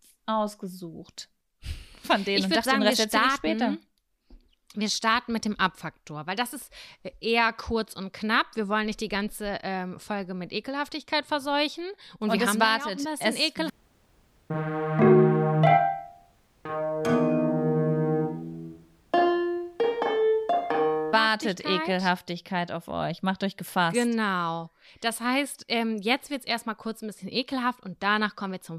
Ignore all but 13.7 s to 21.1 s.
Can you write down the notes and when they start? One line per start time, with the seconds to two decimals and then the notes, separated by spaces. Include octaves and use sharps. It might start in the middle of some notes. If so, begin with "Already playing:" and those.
14.50 D#3
14.99 A3 F#4
15.63 E5 F5 G5
16.65 D#3
17.05 E2
19.14 F4
19.80 A#4
20.02 A4
20.49 F5
20.70 D#3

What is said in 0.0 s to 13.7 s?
ausgesucht von denen Ich und dachte, sagen, den wir Rest ich starten, später. Wir starten mit dem Abfaktor, weil das ist eher kurz und knapp. Wir wollen nicht die ganze ähm, Folge mit Ekelhaftigkeit verseuchen. Und, Und wir es haben da ja auch wartet, ein es Ekelhaftigkeit.